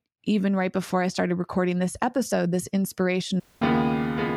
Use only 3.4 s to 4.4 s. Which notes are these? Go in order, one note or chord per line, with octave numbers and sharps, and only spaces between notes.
D#2 C#3 F3 G#3 A#3 B3
C#3 F3 G#3 B3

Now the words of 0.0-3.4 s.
even right before I started recording this episode, this inspiration